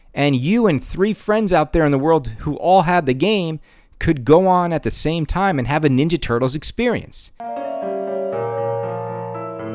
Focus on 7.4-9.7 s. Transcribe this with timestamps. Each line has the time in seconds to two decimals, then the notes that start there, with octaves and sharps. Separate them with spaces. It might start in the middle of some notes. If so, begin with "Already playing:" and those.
Already playing: A#3 F5
7.48 D5
7.56 C#4
7.65 E5
7.82 G3 D5
8.07 G3 C#5
8.32 A#2 A#4
8.50 C#5
8.57 A#2 A#4
8.83 F3
9.09 F3
9.34 E4
9.59 A2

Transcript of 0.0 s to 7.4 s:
and you and three friends out there in the world who all had the game could go on at the same time and have a Ninja Turtles experience?